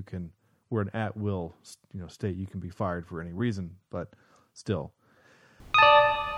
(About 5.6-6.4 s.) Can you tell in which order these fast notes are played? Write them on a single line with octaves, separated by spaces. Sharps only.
D#6 A5 D5